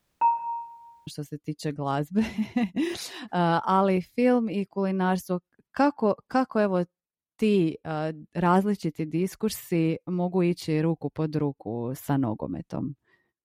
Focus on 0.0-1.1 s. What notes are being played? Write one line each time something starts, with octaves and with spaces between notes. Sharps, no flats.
A#5